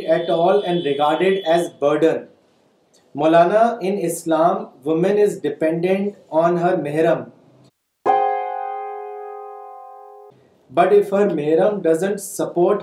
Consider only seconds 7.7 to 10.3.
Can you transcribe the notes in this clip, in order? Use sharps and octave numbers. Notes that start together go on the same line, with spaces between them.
G#4 C5 F#5 G5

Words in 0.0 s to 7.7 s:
at all and regarded as burden. Maulana, in Islam, woman is dependent on her mehram.